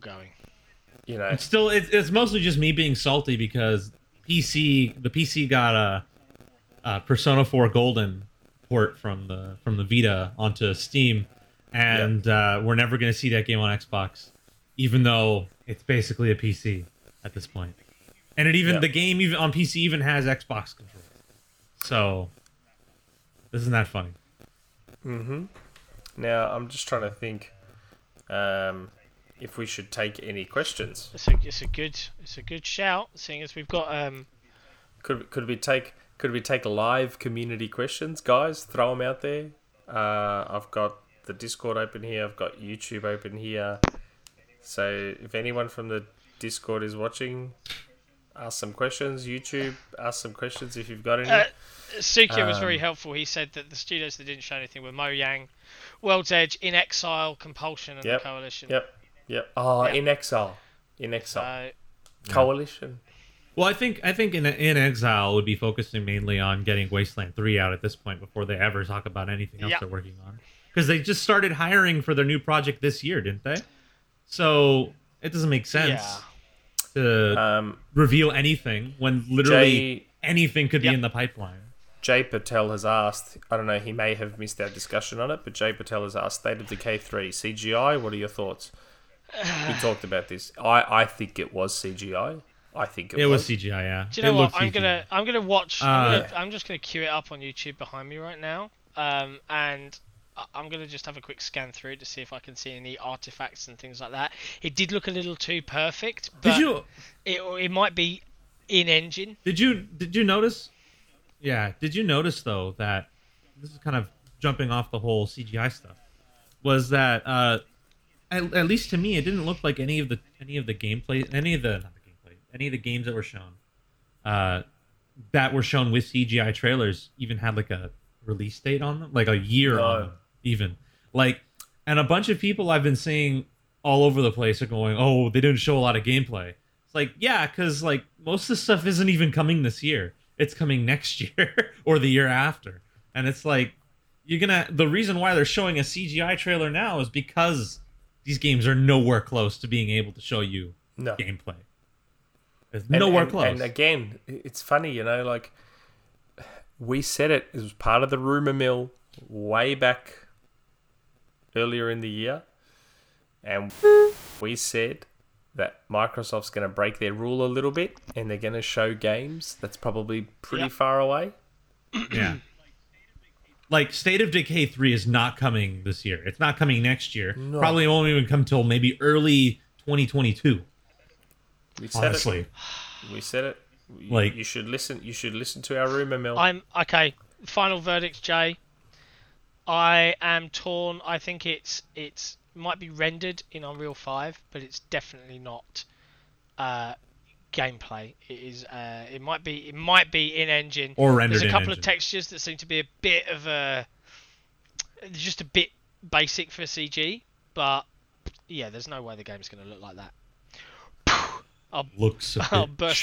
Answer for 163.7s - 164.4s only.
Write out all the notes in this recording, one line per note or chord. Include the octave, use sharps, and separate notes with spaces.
G#4